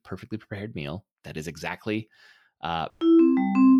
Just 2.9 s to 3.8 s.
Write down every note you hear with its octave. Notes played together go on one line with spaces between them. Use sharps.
E4
C4
G3
C4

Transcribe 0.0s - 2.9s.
perfectly prepared meal that is exactly uh,